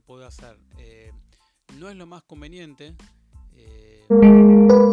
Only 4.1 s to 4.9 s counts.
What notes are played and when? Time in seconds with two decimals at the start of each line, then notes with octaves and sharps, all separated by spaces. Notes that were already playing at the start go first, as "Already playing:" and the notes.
Already playing: G#3 A#3
4.22 G#3
4.69 B4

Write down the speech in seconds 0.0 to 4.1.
puede hacer, eh, no es lo más conveniente, eh,